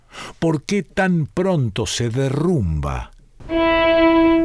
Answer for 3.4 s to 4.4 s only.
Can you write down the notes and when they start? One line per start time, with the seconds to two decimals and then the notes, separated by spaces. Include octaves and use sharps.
3.54 E4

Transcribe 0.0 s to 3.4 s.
¿Por qué tan pronto se derrumba?